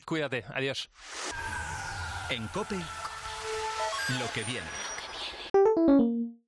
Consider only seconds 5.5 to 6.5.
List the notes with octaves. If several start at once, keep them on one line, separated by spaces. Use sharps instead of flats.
G4
A4
E4
C#4
A#3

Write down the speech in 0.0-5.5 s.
Cuídate, adiós. En COPE, lo que viene.